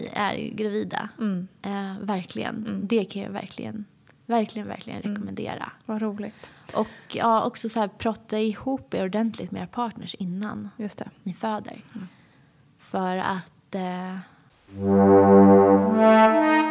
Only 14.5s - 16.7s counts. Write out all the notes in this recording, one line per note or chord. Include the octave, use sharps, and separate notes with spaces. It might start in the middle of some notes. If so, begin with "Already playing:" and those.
G2
A3
D#4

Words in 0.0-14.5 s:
ni är gravida. Mm. Eh, verkligen. Det kan jag verkligen, verkligen, verkligen rekommendera. Vad roligt. Och ja, också så här, prata ihop er ordentligt med era partners innan Just det. ni föder. För att eh,